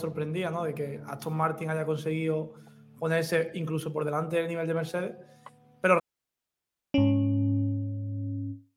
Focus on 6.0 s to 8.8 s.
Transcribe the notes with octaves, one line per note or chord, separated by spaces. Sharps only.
G#2 C#4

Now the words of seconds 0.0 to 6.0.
sorprendida ¿no? de que Aston Martin haya conseguido ponerse incluso por delante del nivel de Mercedes. Pero